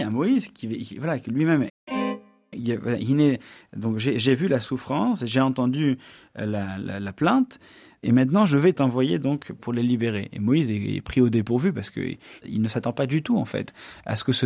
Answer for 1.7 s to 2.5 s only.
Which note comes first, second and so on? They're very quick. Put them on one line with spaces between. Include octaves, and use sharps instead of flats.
D#4 C4 G#3 D5 B4